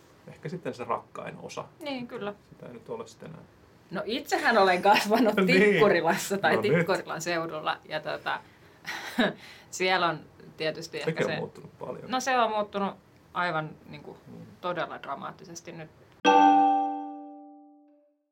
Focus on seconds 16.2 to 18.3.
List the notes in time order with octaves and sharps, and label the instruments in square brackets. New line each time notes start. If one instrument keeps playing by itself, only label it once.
[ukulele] D4 G5 [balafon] B4 A5